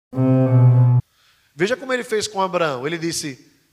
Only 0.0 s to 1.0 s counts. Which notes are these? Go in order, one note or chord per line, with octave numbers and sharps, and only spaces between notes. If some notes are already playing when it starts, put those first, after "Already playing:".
C3
B2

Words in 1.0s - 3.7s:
Veja como ele fez com Abraão. Ele disse: